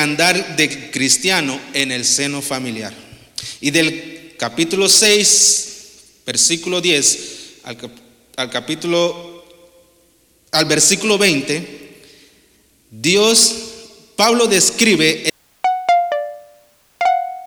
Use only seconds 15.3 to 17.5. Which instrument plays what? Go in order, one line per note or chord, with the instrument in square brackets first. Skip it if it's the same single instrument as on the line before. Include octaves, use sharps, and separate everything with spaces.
[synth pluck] F#5
F5
D5
F5
F#5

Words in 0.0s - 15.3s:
andar de cristiano en el seno familiar. Y del capítulo 6, versículo 10 al al capítulo, al versículo 20, Dios, Pablo describe